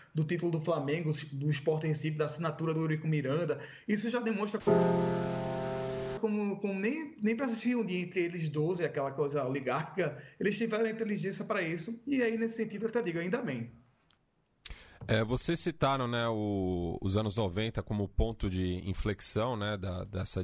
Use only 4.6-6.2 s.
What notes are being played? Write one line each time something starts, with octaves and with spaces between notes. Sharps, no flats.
C3 F3 G#3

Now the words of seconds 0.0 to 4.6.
do título do Flamengo, do Sport Recife, da assinatura do Eurico Miranda, isso já demonstra